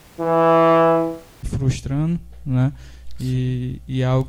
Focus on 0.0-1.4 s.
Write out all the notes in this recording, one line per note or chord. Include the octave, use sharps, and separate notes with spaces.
E3